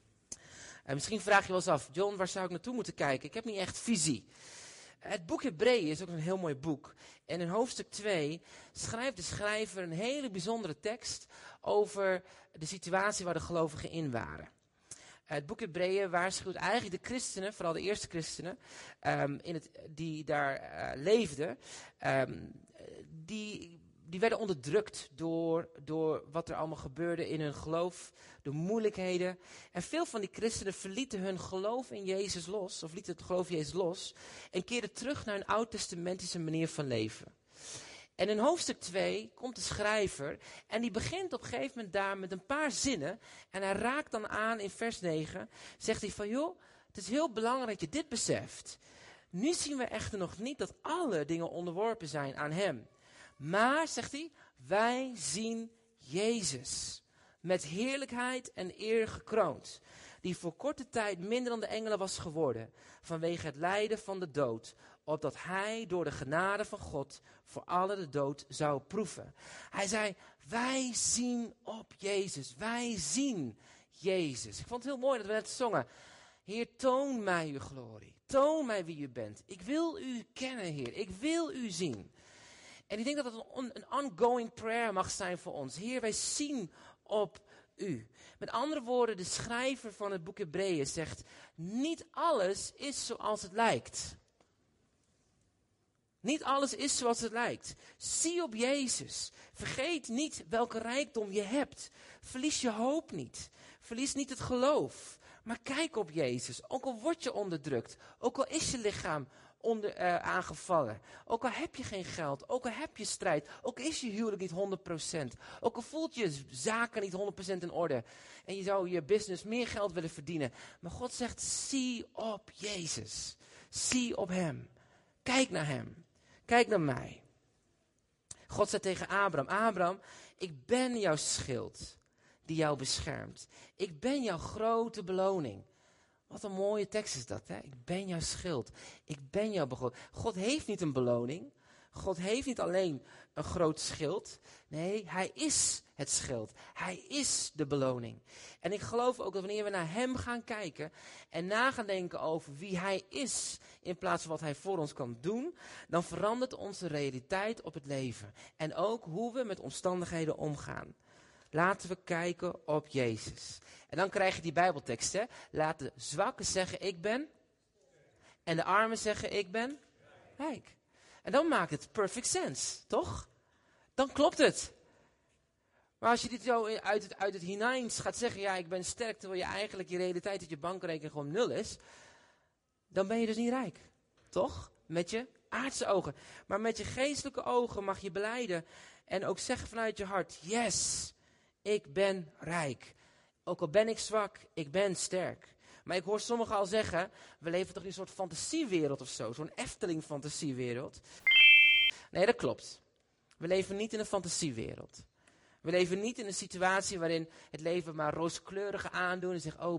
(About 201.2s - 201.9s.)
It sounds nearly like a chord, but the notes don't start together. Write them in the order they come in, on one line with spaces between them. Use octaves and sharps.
C7 G7 E7 D7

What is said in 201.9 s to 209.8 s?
Nee, dat klopt. We leven niet in een fantasiewereld. We leven niet in een situatie waarin het leven maar rooskleurige aandoen en zeggen, oh